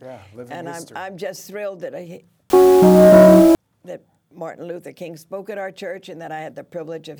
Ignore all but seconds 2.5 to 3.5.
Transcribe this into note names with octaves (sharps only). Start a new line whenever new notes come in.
C#4 F#4
F#3 D#4
F#3 E4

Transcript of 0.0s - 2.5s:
Yeah, living and history. I'm, I'm just thrilled that I,